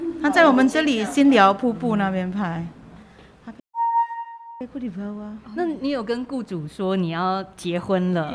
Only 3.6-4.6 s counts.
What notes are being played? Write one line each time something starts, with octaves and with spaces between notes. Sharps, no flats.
A#5
A#5